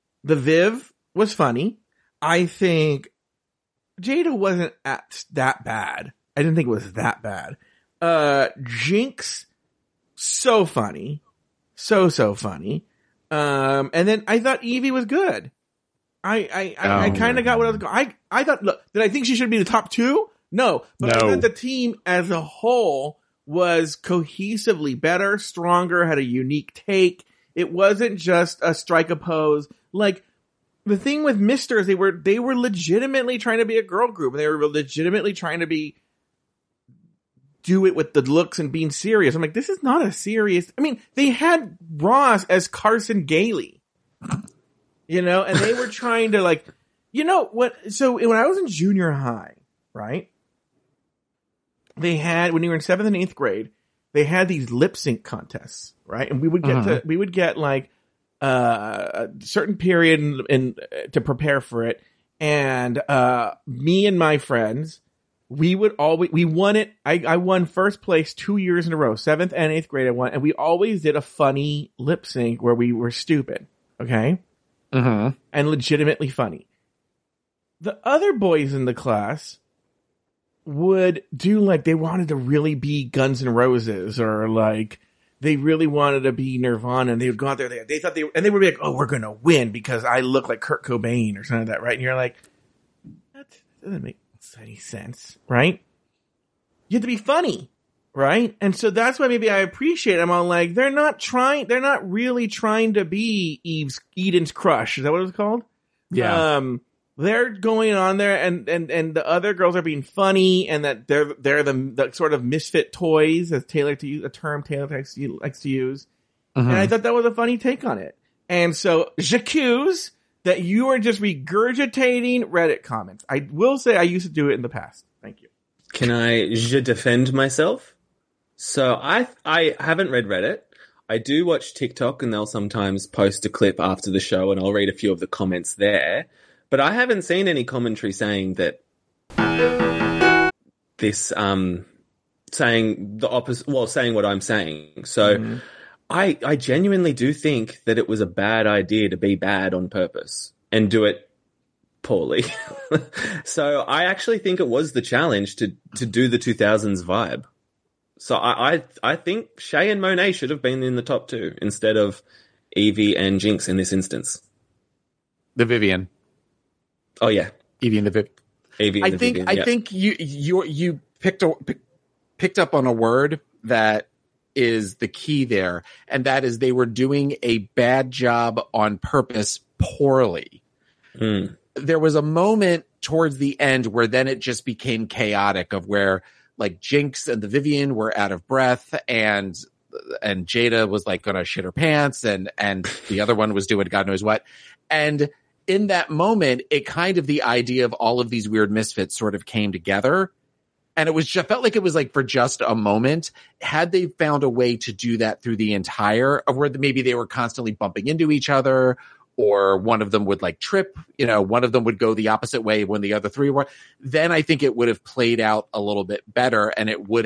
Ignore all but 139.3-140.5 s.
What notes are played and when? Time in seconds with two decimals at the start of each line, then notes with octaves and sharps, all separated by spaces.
139.38 E2
139.59 B3
139.79 E2
140.00 E2
140.20 E3 F#4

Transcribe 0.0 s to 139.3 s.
the Viv was funny. I think Jaida wasn't at that bad. I didn't think it was that bad. Uh, Jinkx, so funny. So, so funny. Um, and then I thought Yvie was good. I, I, I, I Oh. kind of got what I was going. I, I thought, look, did I think she should be the top two? No, but I No. thought the team as a whole was cohesively better, stronger, had a unique take. It wasn't just a strike a pose. Like the thing with Misters, they were they were legitimately trying to be a girl group. They were legitimately trying to be do it with the looks and being serious. I'm like, this is not a serious. I mean, they had Ross as Carson Daly, you know, and they were trying to like, you know what? So when I was in junior high, right? They had when you were in seventh and eighth grade, they had these lip sync contests, right? And we would get Uh-huh. to we would get like uh, a certain period in, in to prepare for it, and uh, me and my friends we would always we won it. I, I won first place two years in a row, seventh and eighth grade. I won, and we always did a funny lip sync where we were stupid, okay, Mm-hmm. and legitimately funny. The other boys in the class would do like they wanted to really be Guns N' Roses or like they really wanted to be Nirvana, and they would go out there. They, they thought they and they would be like, "Oh, we're gonna win because I look like Kurt Cobain or something like that," right? And you're like, that doesn't make any sense, right? You have to be funny, right? And so that's why maybe I appreciate them. I'm like, they're not trying, they're not really trying to be Eve's Eden's crush. Is that what it was called? Yeah. Um, they're going on there and, and, and the other girls are being funny and that they're, they're the, the sort of misfit toys as Taylor to use, a term Taylor likes to, likes to use. Mm-hmm. And I thought that was a funny take on it. And so, j'accuse that you are just regurgitating Reddit comments. I will say I used to do it in the past. Thank you. Can I je defend myself? So I I haven't read Reddit. I do watch TikTok and they'll sometimes post a clip after the show and I'll read a few of the comments there. But I haven't seen any commentary saying that